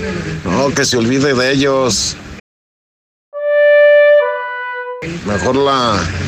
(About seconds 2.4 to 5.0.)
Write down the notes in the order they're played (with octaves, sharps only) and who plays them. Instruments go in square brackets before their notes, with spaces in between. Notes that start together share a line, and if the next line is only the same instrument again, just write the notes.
[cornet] D5
B4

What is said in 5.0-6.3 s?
Mejor la